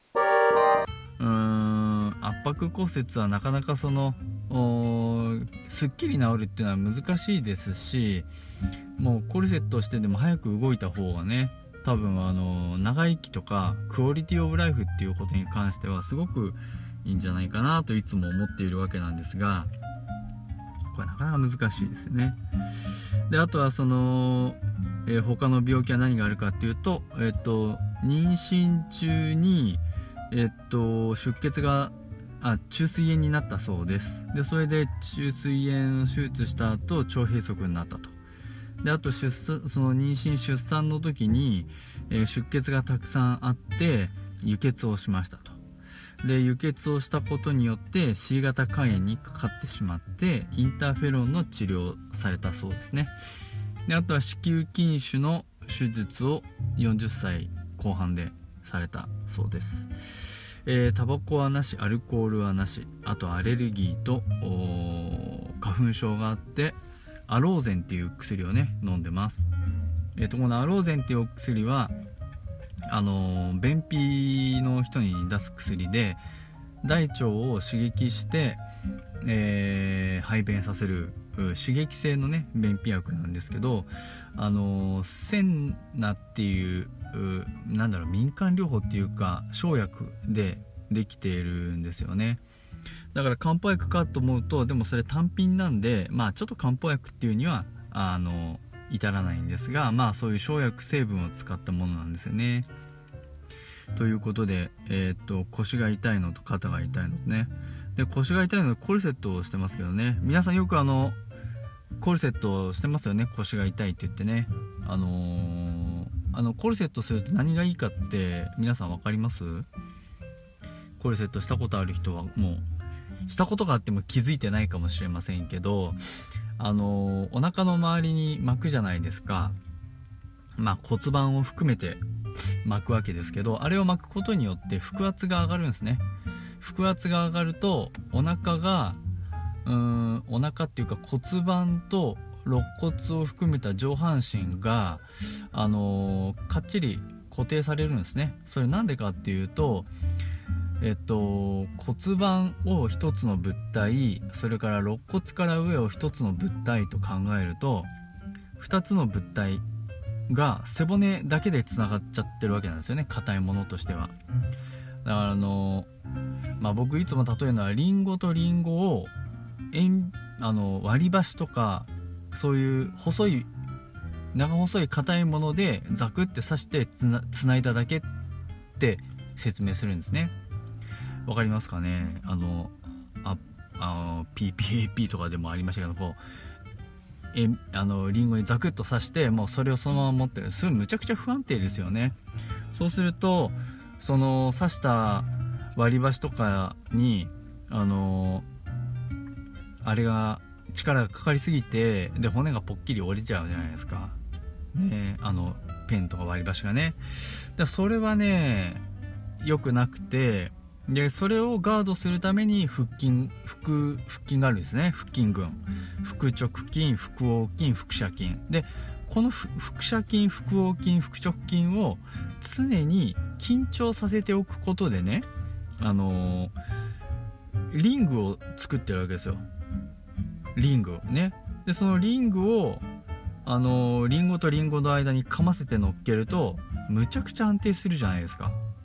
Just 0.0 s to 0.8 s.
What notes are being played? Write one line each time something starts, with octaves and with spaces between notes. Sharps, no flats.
G4 A#4 C#5 D5 A#5
D5 D#5 G5 A#5 C6 D#6